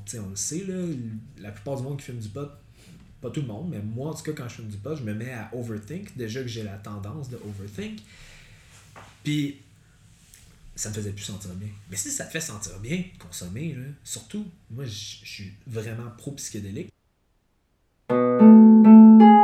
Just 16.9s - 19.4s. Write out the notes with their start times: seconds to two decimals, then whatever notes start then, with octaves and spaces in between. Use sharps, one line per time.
18.09 B2
18.39 A3
18.84 A3
19.20 G#4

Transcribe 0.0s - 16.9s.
Tu on le sait, là, la plupart du monde qui fume du pot, pas tout le monde, mais moi, en tout cas, quand je fume du pot, je me mets à overthink. Déjà que j'ai la tendance de overthink. Puis, ça me faisait plus sentir bien. Mais si ça te fait sentir bien, consommer, là, surtout, moi, je suis vraiment pro-psychédélique